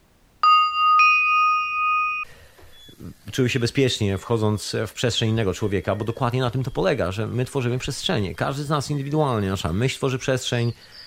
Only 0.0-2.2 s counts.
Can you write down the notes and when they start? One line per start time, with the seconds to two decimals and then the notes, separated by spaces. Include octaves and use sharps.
0.43 D#6
0.99 D#7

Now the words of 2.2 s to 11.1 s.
czuły się bezpiecznie wchodząc w przestrzeń innego człowieka, bo dokładnie na tym to polega, że my tworzymy przestrzenie. Każdy z nas indywidualnie, nasza myśl tworzy przestrzeń,